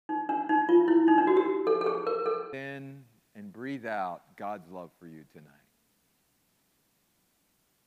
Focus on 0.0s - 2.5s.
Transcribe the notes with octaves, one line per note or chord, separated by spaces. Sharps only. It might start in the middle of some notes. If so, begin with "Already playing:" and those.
D#4
D4
D#4
F4
E4
D#4
D4
F#4
G4
A4
A4
G#4
A#4
A4